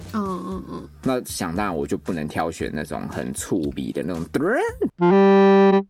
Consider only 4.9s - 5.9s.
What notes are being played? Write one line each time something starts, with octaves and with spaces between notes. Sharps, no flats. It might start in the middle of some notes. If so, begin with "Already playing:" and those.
F3
G3
G3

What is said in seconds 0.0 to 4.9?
嗯嗯嗯，那想当然我就不能挑选那种很粗鄙的那种